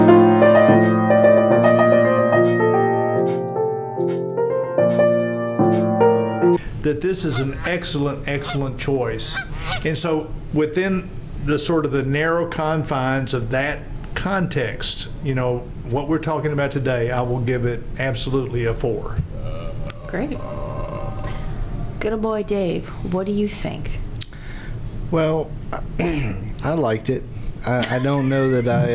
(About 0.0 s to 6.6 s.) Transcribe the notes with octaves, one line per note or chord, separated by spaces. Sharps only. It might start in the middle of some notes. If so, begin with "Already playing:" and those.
Already playing: A2 F3 D#4
F4
D5
D#5
A2 F3
D5
D5
D5
A#2 F3 D5
D#5
D#5
D5
C5
D5
A#2 F3 D#5
A4
G4
C3 F3
A4
C3 F3
A#4
C5
C5
A#2 F3 D5
D5
A2 F3
A#4
F3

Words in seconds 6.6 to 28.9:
that this is an excellent excellent choice and so within the sort of the narrow confines of that context you know what we're talking about today i will give it absolutely a four Great. Good old boy Dave, what do you think? Well, I liked it. I, I don't know that I.